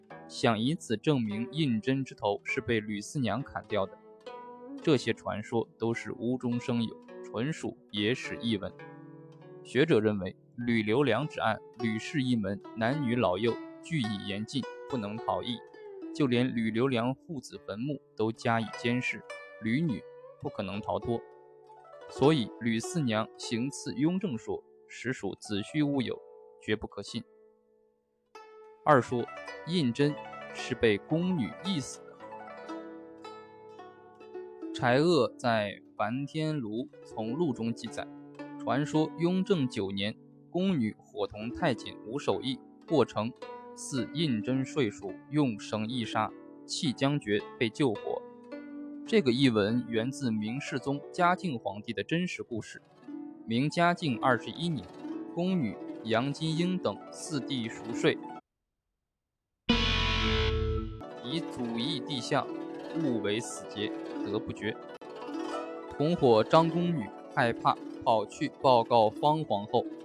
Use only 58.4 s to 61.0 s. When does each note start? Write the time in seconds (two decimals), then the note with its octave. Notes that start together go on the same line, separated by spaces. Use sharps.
59.70 F1 A3 A#3 B4
60.22 D2 A2 A4